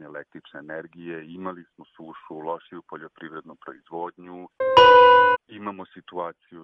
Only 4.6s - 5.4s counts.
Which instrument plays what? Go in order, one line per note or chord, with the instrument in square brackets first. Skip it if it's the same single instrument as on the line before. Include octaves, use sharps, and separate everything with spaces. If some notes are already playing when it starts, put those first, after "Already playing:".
Already playing: [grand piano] C5
[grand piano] B4 [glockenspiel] B5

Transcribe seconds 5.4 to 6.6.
imamo situaciju